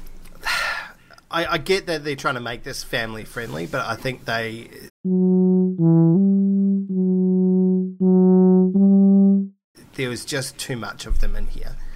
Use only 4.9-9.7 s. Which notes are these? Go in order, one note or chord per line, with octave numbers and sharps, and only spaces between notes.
F#3
E3
G3
F#3
F#3
G3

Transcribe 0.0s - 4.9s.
I, I get that they're trying to make this family friendly, but I think they